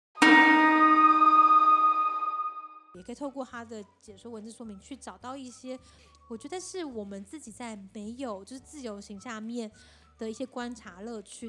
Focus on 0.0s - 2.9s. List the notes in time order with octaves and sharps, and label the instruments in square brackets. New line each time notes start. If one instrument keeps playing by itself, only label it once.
[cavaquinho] D#4 [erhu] D#6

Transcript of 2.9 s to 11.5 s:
也可以透过他的解说文字说明，去找到一些，我觉得是我们自己在没有就是自由行下面的一些观察乐趣。